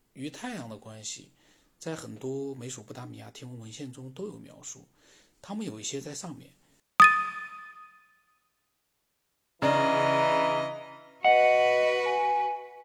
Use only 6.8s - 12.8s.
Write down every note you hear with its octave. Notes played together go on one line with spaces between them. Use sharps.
D#6 A6 D#7
C#3 E3 D4 D#5 A#5
F#4 B4 D#5 F#5
G#5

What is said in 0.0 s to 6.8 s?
与太阳的关系，在很多美索不达米亚天文文献中都有描述，它们有一些在上面，